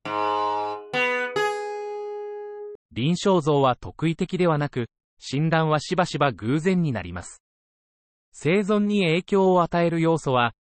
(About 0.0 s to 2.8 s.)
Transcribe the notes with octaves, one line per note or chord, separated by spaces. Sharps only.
G#2
B3
G#4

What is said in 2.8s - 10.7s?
臨床像は特異的ではなく、診断はしばしば偶然になります。生存に影響を与える要素は、